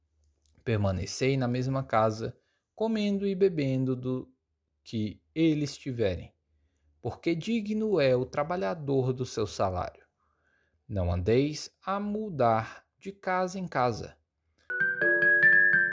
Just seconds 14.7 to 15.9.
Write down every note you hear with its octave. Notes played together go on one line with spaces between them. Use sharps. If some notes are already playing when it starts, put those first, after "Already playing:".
Already playing: F#4 B4 F#6
G6
F4 A4 D5 G#6
G#6
A6
G#6
G6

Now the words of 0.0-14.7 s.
Permanecei na mesma casa, comendo e bebendo do que eles tiverem, porque digno é o trabalhador do seu salário. Não andeis a mudar de casa em casa.